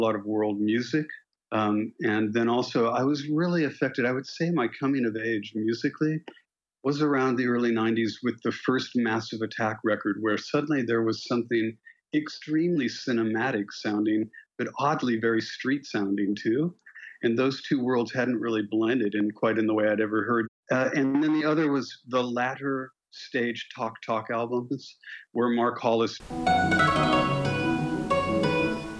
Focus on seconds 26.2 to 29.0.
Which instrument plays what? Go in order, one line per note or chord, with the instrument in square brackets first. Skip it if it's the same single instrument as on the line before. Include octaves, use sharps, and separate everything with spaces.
[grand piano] E3 B3
[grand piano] F#2 [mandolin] F#5
[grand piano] D#3 A3 E4
[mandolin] F#5
[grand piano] D#2 [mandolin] E5
[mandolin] C#5
[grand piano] D#3 F#3 B3 D#4 [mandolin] D#5
[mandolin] E5
[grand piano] C#2 [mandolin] C#5
[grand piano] C#3 F#3
[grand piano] G#2 [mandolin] B4
[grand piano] E3 B3 E4
D#3
F#3 A3
[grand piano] F#2 [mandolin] C#5
[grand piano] E3 G#3 C#4
[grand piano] D#3 [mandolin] B4
[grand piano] A3 E4